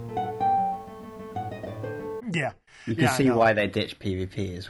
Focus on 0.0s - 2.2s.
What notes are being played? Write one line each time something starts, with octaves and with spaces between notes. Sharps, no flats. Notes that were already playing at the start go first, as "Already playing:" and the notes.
Already playing: A#2
A3
F#5
A3
A#2 G5
F#3
A3
A3
A3
A3
A2 F#5
A2 D#5
D#5
A2 D5
D3 C5
A3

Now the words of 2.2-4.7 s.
Yeah, you can Yeah, see why they ditched PvP, is